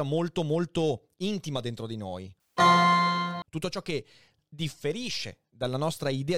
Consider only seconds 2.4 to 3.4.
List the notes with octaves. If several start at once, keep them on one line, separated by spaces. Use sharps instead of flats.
F3 F4 C6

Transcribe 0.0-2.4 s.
molto, molto intima dentro di noi.